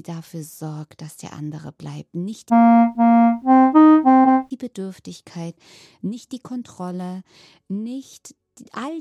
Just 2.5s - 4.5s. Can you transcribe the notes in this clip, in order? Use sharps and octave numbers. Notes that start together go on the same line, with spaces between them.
A#3
A#3
C4
D#4
C4
C4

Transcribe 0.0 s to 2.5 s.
dafür sorgt, dass der andere bleibt, nicht